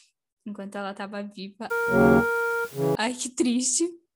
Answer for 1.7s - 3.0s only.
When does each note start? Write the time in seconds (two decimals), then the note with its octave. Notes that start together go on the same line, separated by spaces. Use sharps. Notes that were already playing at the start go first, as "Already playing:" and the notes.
Already playing: A#4
1.89 D#2 C#3 F#3 A#3
2.73 C#3 E3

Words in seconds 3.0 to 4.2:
Ai, que triste.